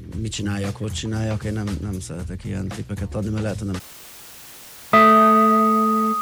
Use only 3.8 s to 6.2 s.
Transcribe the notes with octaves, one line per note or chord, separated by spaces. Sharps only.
A3 E5 D#6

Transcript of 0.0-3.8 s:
mit csináljak, hogy csináljak, én nem, nem szeretek ilyen tippeket adni, mert lehet, hogy nem